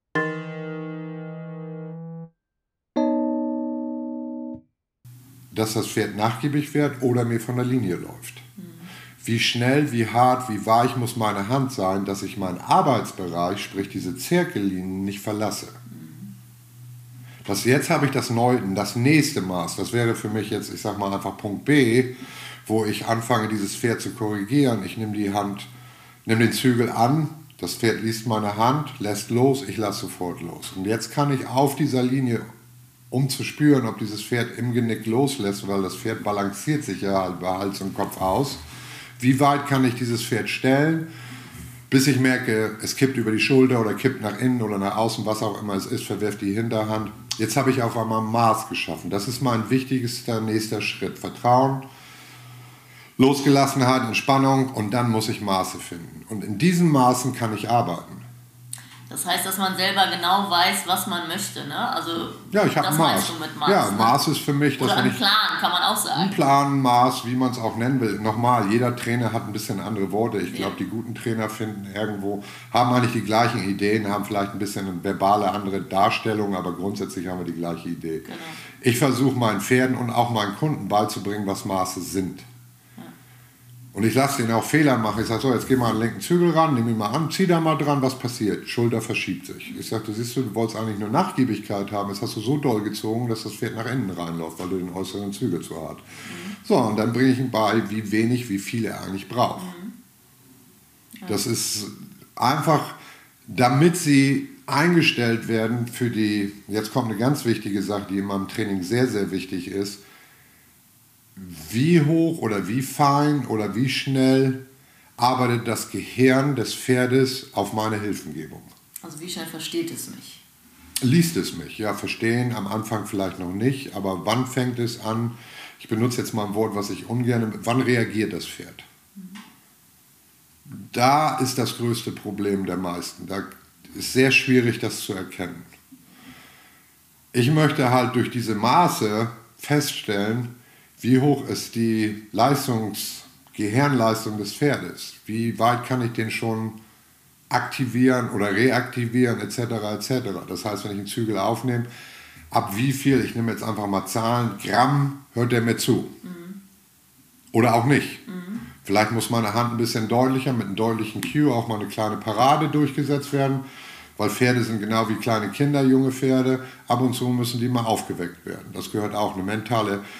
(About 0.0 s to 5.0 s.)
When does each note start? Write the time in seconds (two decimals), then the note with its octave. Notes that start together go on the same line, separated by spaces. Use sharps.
0.15 D#3 E3 C6 A6
2.96 B3 D#4 C#5 D#5 A5